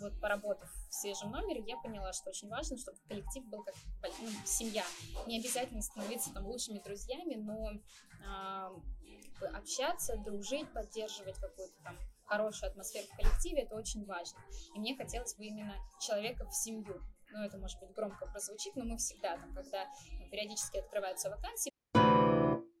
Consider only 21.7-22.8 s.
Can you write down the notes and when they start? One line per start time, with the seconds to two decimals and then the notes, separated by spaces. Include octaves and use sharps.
21.95 D2 C3 E3 B4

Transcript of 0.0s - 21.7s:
вот поработав в свежем номере, я поняла, что очень важно, чтобы коллектив был как ну, семья. Не обязательно становиться там лучшими друзьями, но э, общаться, дружить, поддерживать какую-то там хорошую атмосферу в коллективе, это очень важно. И мне хотелось бы именно человека в семью ну, это, может быть, громко прозвучит, но мы всегда там, когда ну, периодически открываются вакансии,